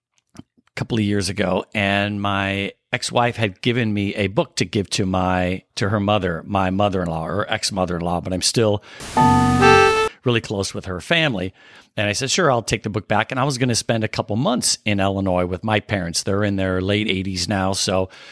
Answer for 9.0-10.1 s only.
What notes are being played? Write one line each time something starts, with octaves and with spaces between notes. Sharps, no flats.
F#1 B3 A5
G4 A4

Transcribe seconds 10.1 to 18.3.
really close with her family. And I said, "Sure, I'll take the book back." And I was going to spend a couple months in Illinois with my parents. They're in their late 80s now, so